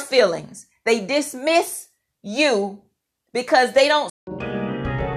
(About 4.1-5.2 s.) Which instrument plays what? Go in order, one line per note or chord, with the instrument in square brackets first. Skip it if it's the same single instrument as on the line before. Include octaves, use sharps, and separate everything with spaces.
[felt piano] F1 D#2 [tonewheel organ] F#3
[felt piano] C2 D#7 [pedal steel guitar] G3 G#3 B3 [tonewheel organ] A#3
[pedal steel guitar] C#3 C4
[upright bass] C3 [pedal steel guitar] C#4 G#4 A#5
[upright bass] D3 E3 [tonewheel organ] F#4 A4 [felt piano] A#4 C#5 F#5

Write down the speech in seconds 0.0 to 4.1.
feelings, they dismiss you because they don't